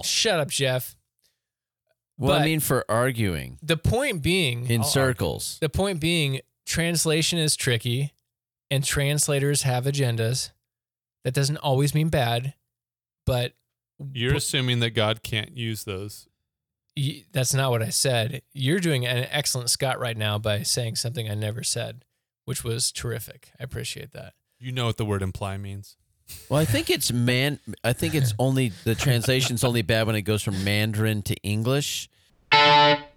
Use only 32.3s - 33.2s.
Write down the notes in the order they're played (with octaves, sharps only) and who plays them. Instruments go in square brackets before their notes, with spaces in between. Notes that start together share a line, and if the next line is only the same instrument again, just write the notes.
[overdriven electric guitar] D4 A4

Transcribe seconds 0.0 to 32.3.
shut up, Jeff. Well, I mean, for arguing The point being, in I'll- circles. The point being, translation is tricky and translators have agendas. That doesn't always mean bad, but You're assuming that God can't use those. y- that's not what I said. You're doing an excellent Scott right now by saying something I never said, which was terrific. I appreciate that. You know what the word imply means. Well, I think it's man. I think it's only the translation's only bad when it goes from Mandarin to English,